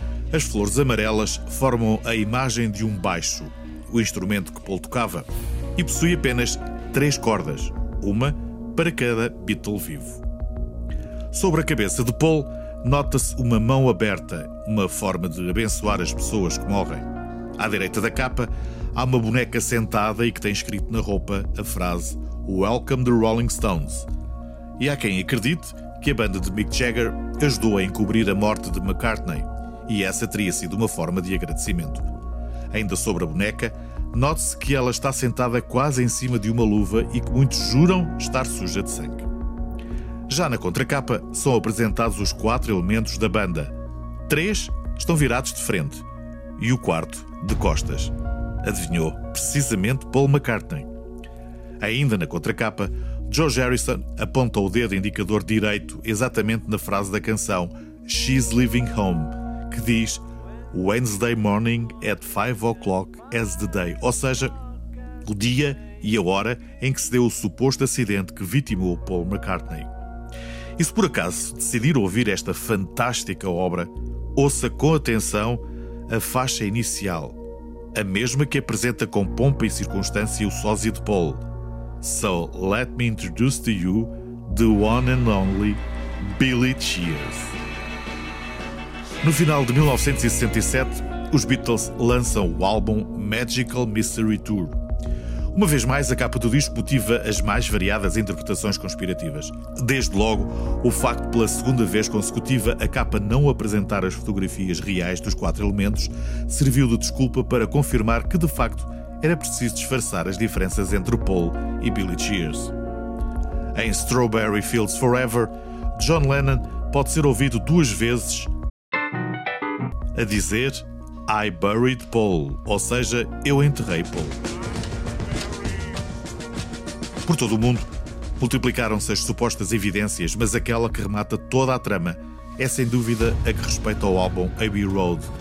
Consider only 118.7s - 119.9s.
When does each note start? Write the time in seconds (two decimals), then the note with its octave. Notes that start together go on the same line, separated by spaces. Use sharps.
118.94 D4 A4 C5
119.12 B1 D#3 F3 F#4
119.34 F#5
119.46 B4 D5 E5 F#5 G5
119.62 D4 G4 G#4 B4
119.78 B1 E2 C3 A#3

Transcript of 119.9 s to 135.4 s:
a dizer I buried Paul, ou seja, eu enterrei Paul. Por todo o mundo, multiplicaram-se as supostas evidências, mas aquela que remata toda a trama é sem dúvida a que respeita ao álbum Abbey Road,